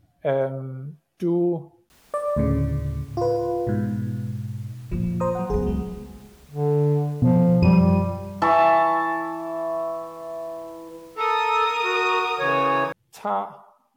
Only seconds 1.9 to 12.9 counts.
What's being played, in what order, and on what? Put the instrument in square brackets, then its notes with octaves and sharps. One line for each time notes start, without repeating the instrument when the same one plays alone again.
[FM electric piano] D5
D2 A2 C#3
F4 B4
G#2 B2
[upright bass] A#2 A#3 [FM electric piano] F3
[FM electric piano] C5 A#5 D#6
F#3 F#5
[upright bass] C#2 B3 [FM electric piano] G#4
[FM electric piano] F#3 G#3
[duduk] D3
[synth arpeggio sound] B2 [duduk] F3
[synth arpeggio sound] F#2 F3 D#7 [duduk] G3
[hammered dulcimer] E3 E5 A5 C#6
[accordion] A4 [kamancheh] A#4 D#6
[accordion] F#4
C#3 E3 C#5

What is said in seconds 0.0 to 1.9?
øhm, du